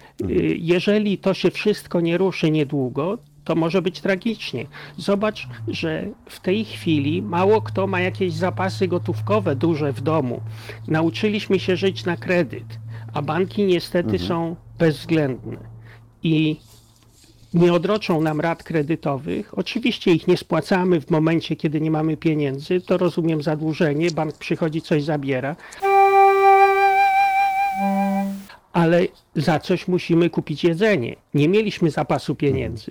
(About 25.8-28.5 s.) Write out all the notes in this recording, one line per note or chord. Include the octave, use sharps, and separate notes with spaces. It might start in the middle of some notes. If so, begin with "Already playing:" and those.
G4 G5
G3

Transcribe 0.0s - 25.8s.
y, jeżeli to się wszystko nie ruszy niedługo, to może być tragicznie. Zobacz, że w tej chwili mało kto ma jakieś zapasy gotówkowe duże w domu. Nauczyliśmy się żyć na kredyt, a banki niestety są bezwzględne. I nie odroczą nam rat kredytowych. Oczywiście ich nie spłacamy w momencie, kiedy nie mamy pieniędzy. To rozumiem zadłużenie, bank przychodzi, coś zabiera,